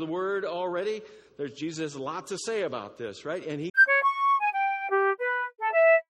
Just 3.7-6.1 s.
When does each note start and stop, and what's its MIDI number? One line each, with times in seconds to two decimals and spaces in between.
3.74 3.82 91
3.87 4.01 73
4.03 4.36 85
4.39 4.48 80
4.53 4.89 79
4.89 5.11 67
5.18 5.44 71
5.59 5.71 69
5.72 5.93 76